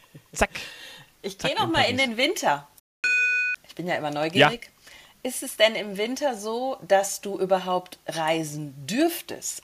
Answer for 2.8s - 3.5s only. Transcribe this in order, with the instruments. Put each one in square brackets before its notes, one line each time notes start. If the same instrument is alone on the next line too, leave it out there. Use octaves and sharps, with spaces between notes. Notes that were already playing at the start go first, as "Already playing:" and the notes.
[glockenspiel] F#6 D#7